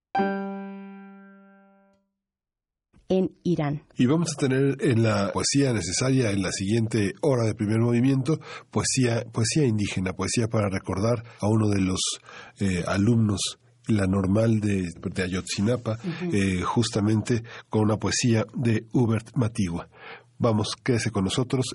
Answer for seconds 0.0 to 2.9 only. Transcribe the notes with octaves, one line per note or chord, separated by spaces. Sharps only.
G3 G5